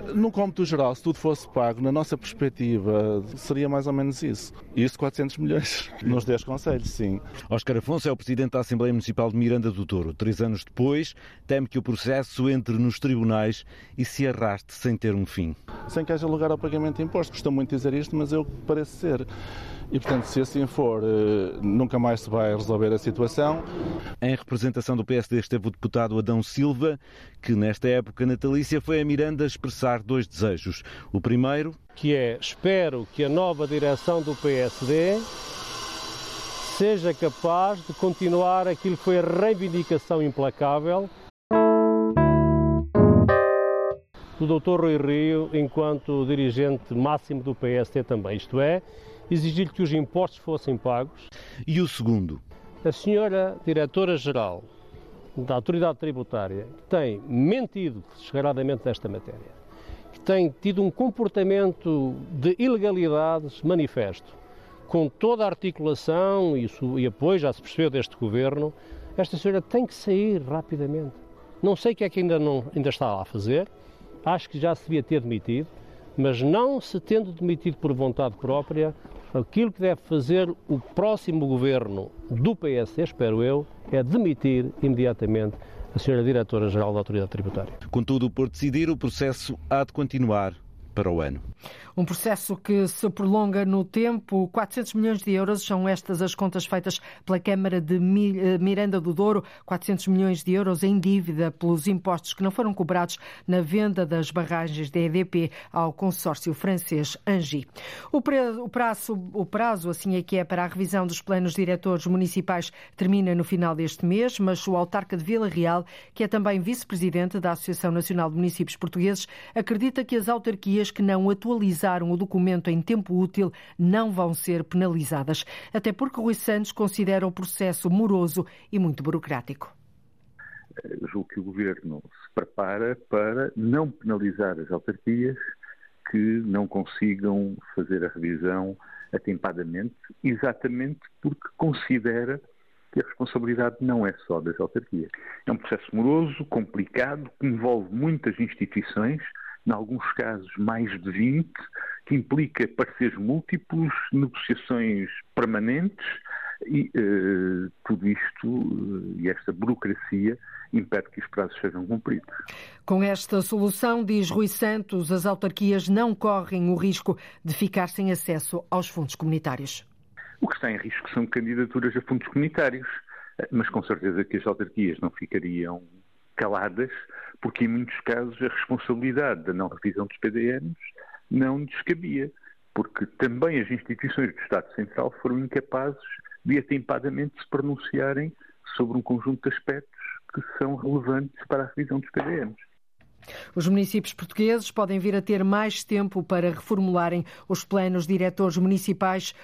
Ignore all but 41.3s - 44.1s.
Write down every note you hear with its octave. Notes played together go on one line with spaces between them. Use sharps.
A3 E4 A4
D2 E4
E2 G2 A#2 G#3
G4 C5 D5 D#5